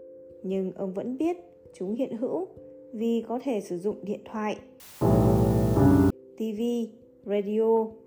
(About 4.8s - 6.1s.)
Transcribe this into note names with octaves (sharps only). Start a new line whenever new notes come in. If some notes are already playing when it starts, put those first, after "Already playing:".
B1 A2 E3 G3
F#2 C#3 G3 D4 G4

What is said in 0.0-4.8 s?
Nhưng ông vẫn biết chúng hiện hữu vì có thể sử dụng điện thoại